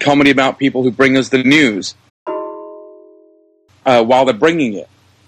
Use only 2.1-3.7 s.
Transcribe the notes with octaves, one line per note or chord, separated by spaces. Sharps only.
E4 F#4 G#4 D#5 B5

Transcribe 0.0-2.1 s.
comedy about people who bring us the news